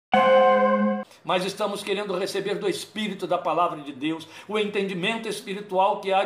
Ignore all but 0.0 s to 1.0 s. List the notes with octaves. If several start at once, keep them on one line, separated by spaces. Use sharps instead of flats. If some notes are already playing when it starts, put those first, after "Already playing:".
G#3 C5 F#5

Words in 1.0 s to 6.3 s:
mas estamos querendo receber do Espírito da palavra de Deus, o entendimento espiritual que há